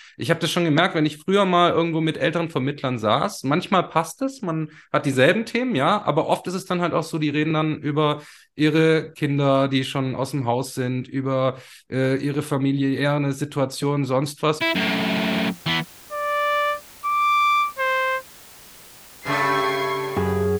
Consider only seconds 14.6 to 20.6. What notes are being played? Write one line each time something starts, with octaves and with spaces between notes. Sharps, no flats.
E4
F#2 A2
E3 B3
D5
D6
C5
G2 C#3 A3 C#6 G#6 C7
F#2 G#4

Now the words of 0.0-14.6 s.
ich habe das schon gemerkt, wenn ich früher mal irgendwo mit älteren Vermittlern saß, manchmal passt es, man hat dieselben Themen, ja, aber oft ist es dann halt auch so, die reden dann über ihre Kinder, die schon aus dem Haus sind, über äh, ihre eine Situation, sonst was.